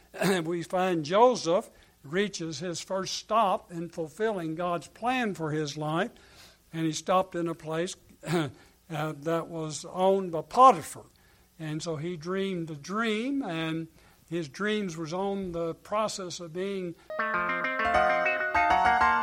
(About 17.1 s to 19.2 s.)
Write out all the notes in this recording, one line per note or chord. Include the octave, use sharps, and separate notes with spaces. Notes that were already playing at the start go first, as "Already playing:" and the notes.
Already playing: D#5
A3
F3
C4
C4
A3
F5
F3 D#5 F#5
C4
F#4
F#4
D#4 F5 A5
F#3 F#5 A#5
A#3 F#5 A#5
A#3 A5 C6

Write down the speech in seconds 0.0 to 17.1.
then we find Joseph reaches his first stop in fulfilling God's plan for his life, and he stopped in a place uh, that was owned by Potiphar. And so he dreamed a dream, and his dreams was on the process of being